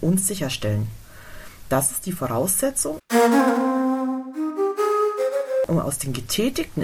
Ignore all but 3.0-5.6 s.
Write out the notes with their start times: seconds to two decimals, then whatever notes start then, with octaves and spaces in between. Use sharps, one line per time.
3.11 A#3
3.32 C#4
3.40 C4
3.48 A#3
3.56 C4
4.35 D#4
4.56 G4
4.77 G#4
5.18 C5
5.32 C#5
5.46 C5